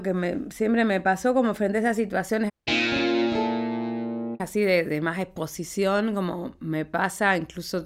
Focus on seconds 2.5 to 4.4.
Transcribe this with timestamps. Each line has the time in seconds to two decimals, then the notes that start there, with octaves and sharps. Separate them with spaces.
2.68 A#2 C4 D#4 F4
2.92 C#4 F4
3.32 E4 A4